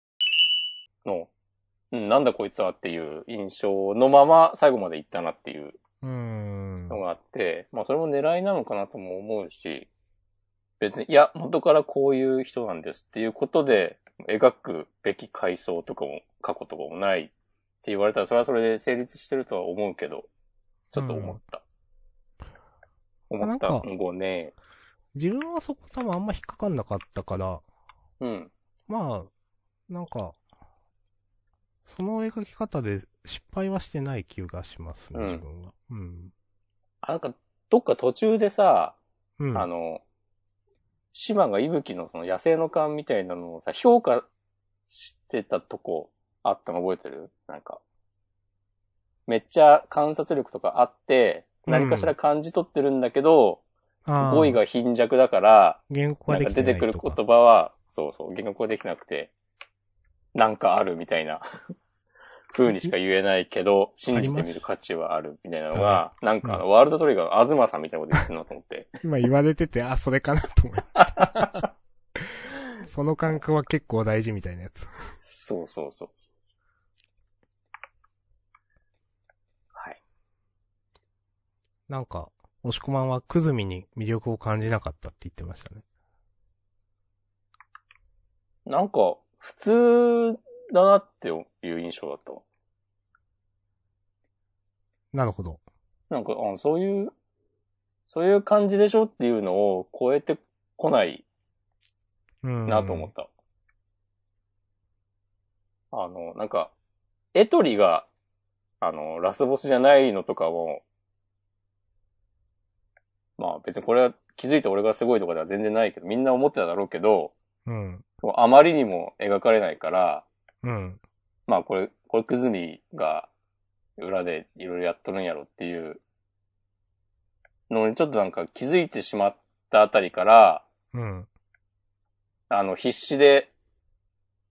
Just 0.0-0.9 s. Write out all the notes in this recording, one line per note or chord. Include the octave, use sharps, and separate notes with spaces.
F#7
E7
F7
F#7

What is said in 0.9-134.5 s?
の、うん、なんだこいつはっていう印象のまま最後まで行ったなっていう。のがあって、まあそれも狙いなのかなとも思うし、別に、いや、元からこういう人なんですっていうことで、描くべき階層とかも、過去とかもないって言われたら、それはそれで成立してるとは思うけど、ちょっと思った。思った。ごね。自分はそこ多分あんま引っかかんなかったから、うん。まあ、なんか、その描き方で失敗はしてない気がしますね、うん自分は。うん。あ、なんか、どっか途中でさ、うん。あの、島が息吹のその野生の勘みたいなのをさ、評価してたとこあったの覚えてる？なんか。めっちゃ観察力とかあって、何かしら感じ取ってるんだけど、あー語彙が貧弱だから、言語なんかができてない出てくる言葉は、そうそう、言語できなくて、なんかあるみたいな風にしか言えないけど、信じてみる価値はあるみたいなのが、なんかワールドトリガー、アズマさんみたいなこと言ってるなと思って。今言われてて、あ、それかなと思いました。その感覚は結構大事みたいなやつ。そうそうそうそう。はい。なんか、押し込まんはくずみに魅力を感じなかったって言ってましたね。なんか、普通だなっていう印象だったわ。なるほど。なんか、あそういう、そういう感じでしょっていうのを超えてこないうん。なと思った。あの、なんか、エトリが、あの、ラスボスじゃないのとかも、まあ別にこれは気づいて俺がすごいとかでは全然ないけど、みんな思ってただろうけど、うん。あまりにも描かれないから、うん。まあこれ、これくずみが裏でいろいろやっとるんやろっていうのにちょっとなんか気づいてしまったあたりから、うん。あの必死で